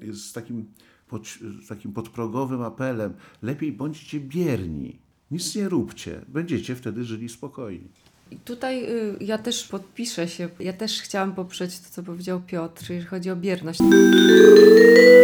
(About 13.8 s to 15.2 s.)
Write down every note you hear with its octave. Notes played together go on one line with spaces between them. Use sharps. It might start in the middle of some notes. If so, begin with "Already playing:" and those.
Already playing: G3 B3 E4
G4
F#4
G4
A4
G#4
A4
A#4
B4